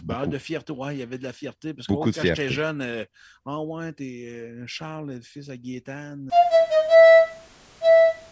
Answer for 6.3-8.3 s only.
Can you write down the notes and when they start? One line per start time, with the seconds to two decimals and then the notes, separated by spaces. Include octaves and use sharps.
6.32 F5
6.50 E5
6.70 D#5
6.89 E5
7.82 E5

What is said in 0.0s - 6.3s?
ben, beaucoup. de fierté. Ouais, il y avait de la fierté. Parce que quand j'étais jeune, euh, ah ouais, t'es euh, Charles, le fils à Gaétane.